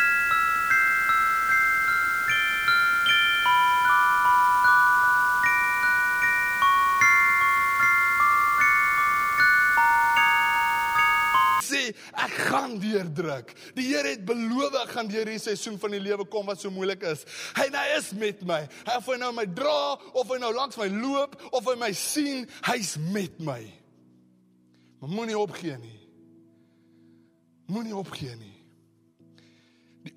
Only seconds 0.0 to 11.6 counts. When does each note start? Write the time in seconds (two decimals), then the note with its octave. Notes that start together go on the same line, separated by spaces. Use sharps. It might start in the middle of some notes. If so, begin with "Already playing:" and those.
Already playing: F6 G#6 B6 E7
0.31 E6
0.70 G6 C7
1.09 E6
1.49 G6 C7
1.88 F6
2.28 A6 D7 G7
2.68 F6
3.06 A6 D7 G7
3.46 B5
3.85 D6 F#6
4.25 B5
4.64 D6 F#6
5.03 F#6
5.44 A#6 D7
5.83 F#6
6.22 A#6 D7
6.62 C#6
7.01 F6 A6 C7
7.41 C#6
7.80 F6 A6 C7
8.20 D6
8.58 F#6 A6 C#7
8.98 D6
9.38 F#6 A6 C#7
9.77 A#5
10.16 D#6 G#6 C#7 F7
10.56 A#5
10.95 D#6 G#6 C#7 F7
11.34 C6